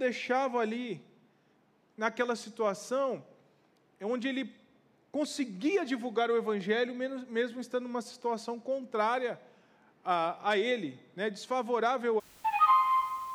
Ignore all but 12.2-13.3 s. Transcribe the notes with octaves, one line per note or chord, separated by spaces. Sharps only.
A5
G#5
D#6
C6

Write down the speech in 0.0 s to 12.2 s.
deixava ali, naquela situação, onde ele conseguia divulgar o Evangelho, mesmo estando numa situação contrária a, a ele, né, desfavorável